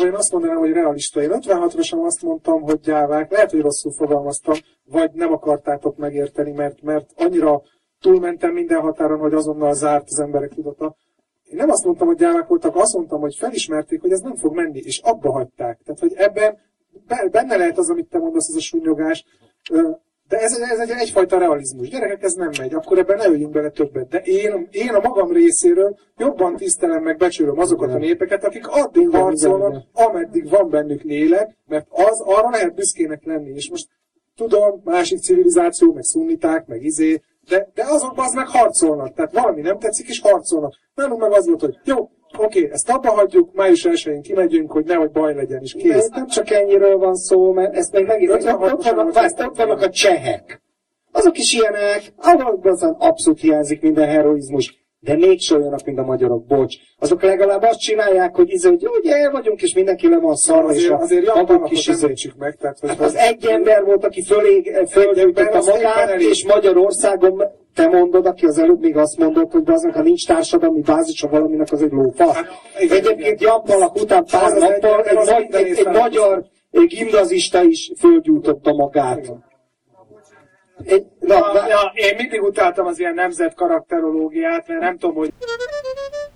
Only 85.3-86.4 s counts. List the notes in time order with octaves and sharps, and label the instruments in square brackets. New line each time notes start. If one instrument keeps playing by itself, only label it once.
[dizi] B4
A#4
B4
D#5
D5
C5
C#5
D5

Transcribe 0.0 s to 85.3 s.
én azt mondanám, hogy realista. Én 56-osan azt mondtam, hogy gyávák. Lehet, hogy rosszul fogalmaztam, vagy nem akartátok megérteni, mert, mert annyira túlmentem minden határon, hogy azonnal zárt az emberek tudata. Én nem azt mondtam, hogy gyávák voltak, azt mondtam, hogy felismerték, hogy ez nem fog menni, és abba hagyták. Tehát, hogy ebben be- benne lehet az, amit te mondasz, az a súnyogás, Ö, De ez, ez egy, egyfajta realizmus. Gyerekek, ez nem megy, akkor ebben ne öljünk bele többet. De én, én a magam részéről jobban tisztelem meg, becsülöm azokat a népeket, akik addig Igen, harcolnak, igen, ameddig van bennük lélek, mert az arra lehet büszkének lenni. És most tudom, másik civilizáció, meg szunniták, meg izé, de, de azokban az meg harcolnak. Tehát valami nem tetszik, és harcolnak. Nálunk meg az volt, hogy jó, oké, ezt abba hagyjuk, május 1-én kimegyünk, hogy nehogy baj legyen, és De kész. itt nem csak ennyiről van szó, mert ezt még megint, ott, vannak, a csehek. Azok is ilyenek, ahol abszolút hiányzik minden heroizmus, de mégse olyanok, mint a magyarok, bocs. Azok legalább azt csinálják, hogy izé, hogy ugye el vagyunk, és mindenki le van szarva, és a azért maguk Japánok kis is izé. izé. meg, tehát Hát az egy ember volt, aki fölég, fölgyújtotta az éppen magát, és Magyarországon te mondod, aki az előbb még azt mondott, hogy aznak, ha nincs társadalmi bázisa valaminek, az egy lófa. Hát, igen, Egyébként. Jampalak után pár egy nappal egy, nagy- egy, egy magyar egy gimnazista is fölgyújtotta magát. Egy, na, vá- ja, én mindig utáltam az ilyen nemzet karakterológiát, mert nem tudom, hogy